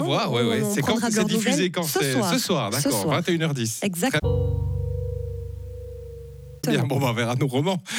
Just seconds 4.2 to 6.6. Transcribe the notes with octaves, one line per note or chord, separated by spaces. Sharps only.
C2 F#2 A#2 C#3 A#4 B4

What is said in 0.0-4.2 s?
voir, ouais, ouais. C'est quand c'est diffusé quand ce soir. Ce soir, d'accord. 21h10. Exactement.